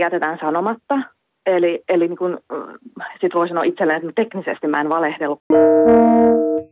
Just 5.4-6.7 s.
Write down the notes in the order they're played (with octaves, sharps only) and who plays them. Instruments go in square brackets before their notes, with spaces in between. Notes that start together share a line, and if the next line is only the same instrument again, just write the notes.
[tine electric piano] D#4 A#4 E5
[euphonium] A#3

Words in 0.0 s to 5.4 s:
jätetään sanomatta. Eli, eli niin kun, sit voi sanoa itselleen, että teknisesti mä en valehdellut,